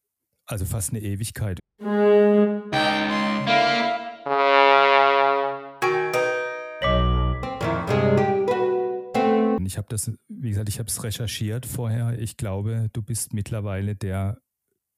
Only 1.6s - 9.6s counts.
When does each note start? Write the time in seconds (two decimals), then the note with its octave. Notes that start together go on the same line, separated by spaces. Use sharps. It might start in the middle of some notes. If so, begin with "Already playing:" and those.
1.83 G#3
2.73 C#2 D#4 G5
3.09 C6
3.47 D3 A#3 E4 F5
4.28 C#3
5.82 D#3 F#4 G#5 C#6 G#6 D7
6.14 D#4 B4 D7
6.82 B1 C#5 D#5 D6 B6 F#7
7.43 C4
7.61 F2 D#3 E4
7.87 G2 C3 G#3
8.17 G4
8.48 F#4 B4
9.14 A3 B3 C4